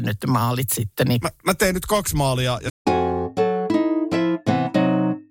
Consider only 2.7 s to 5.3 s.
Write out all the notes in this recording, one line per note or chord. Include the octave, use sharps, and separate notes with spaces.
F2 F#4 G#5
F#3 A4
D#4 E4
F3 E4 E5
C3 E3 B3
C3 F#3 D#4